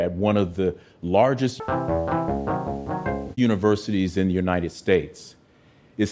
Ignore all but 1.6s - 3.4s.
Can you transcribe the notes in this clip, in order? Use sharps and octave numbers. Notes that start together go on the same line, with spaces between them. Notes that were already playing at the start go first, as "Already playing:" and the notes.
Already playing: A4
C3 E3
E2
C3 E3
C#2
C3 D#3 F#3
C#2
C3 D#3 F#3
C#2 C5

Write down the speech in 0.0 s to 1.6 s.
at one of the largest